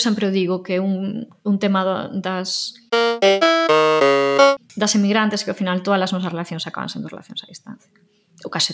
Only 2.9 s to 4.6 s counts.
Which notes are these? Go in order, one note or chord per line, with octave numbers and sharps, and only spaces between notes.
A#3
G3
E4
D#3
C#3
C#4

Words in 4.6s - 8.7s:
das emigrantes que ao final todas as nosas relacións acaban sendo relacións a distancia. Ou case